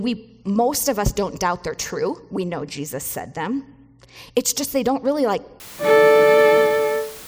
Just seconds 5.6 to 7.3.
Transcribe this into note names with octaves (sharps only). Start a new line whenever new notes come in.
A4 D5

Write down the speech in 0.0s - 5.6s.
we most of us don't doubt they're true. We know Jesus said them. It's just they don't really like